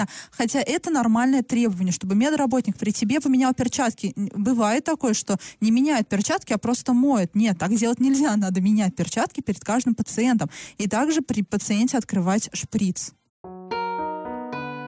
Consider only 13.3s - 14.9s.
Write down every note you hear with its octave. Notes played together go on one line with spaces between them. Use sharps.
F#3
F#3 A#4
D#4
B3
D3 B4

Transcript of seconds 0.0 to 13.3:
да. Хотя это нормальное требование, чтобы медработник при тебе поменял перчатки. Бывает такое, что не меняют перчатки, а просто моют. Нет, так делать нельзя. Надо менять перчатки перед каждым пациентом. И также при пациенте открывать шприц.